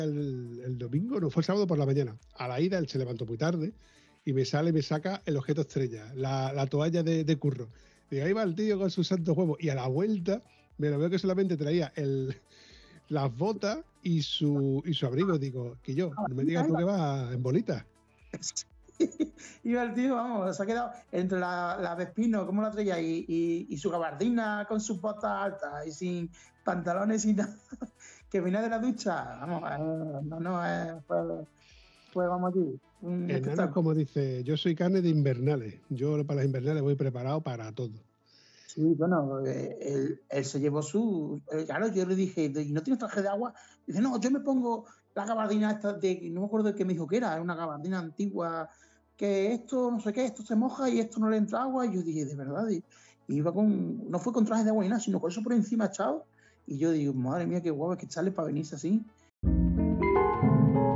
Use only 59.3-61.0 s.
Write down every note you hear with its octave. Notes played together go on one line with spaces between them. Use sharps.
A#1 D#2 F3 C4 D#4
F3 A3 D#4
F4 G4 B5 C7
G#4 A#4 F#5 G#5 A5 C6
B2 D3 D#3 G#3 A3 C4
G#4 A4 C#5 G#5 A#5